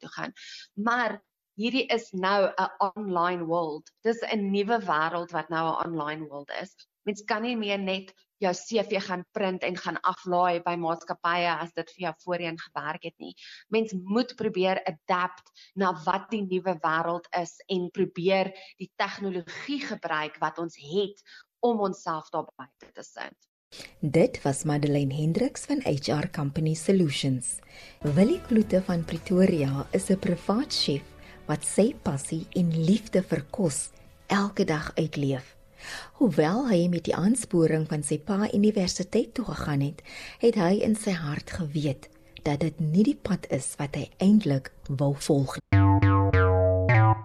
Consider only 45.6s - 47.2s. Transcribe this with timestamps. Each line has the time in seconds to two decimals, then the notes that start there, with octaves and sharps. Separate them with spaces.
45.72 G2
46.02 G2
46.33 F#2
46.89 B2
46.94 A2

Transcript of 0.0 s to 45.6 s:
toe gaan. Maar hierdie is nou 'n online world. Dis 'n nuwe wêreld wat nou 'n online world is. Mens kan nie meer net jou CV gaan print en gaan aflaai by maatskappye as dit vir jou voorheen gewerk het nie. Mens moet probeer adapt na wat die nuwe wêreld is en probeer die tegnologie gebruik wat ons het om onsself daar buite te sit. Dit was Madeleine Hendriks van HR Company Solutions. Willie Kloete van Pretoria is 'n privaat chef wat sy passie en liefde vir kos elke dag uitleef. Hoewel hy met die aansporing van sy pa universiteit toe gegaan het, het hy in sy hart geweet dat dit nie die pad is wat hy eintlik wou volg